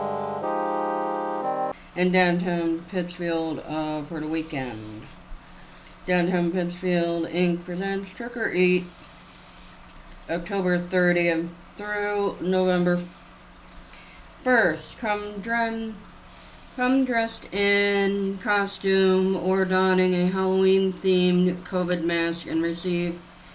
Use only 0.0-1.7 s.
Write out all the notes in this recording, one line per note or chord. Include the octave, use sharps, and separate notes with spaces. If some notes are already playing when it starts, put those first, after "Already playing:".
Already playing: G2 D3 G#3
F3 G#3 D#4 G4
D#3 G3 C4